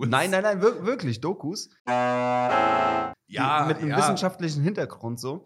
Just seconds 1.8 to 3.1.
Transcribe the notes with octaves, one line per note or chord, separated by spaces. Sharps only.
B2 B3
E2 A2 C4 C#4 E5 F#5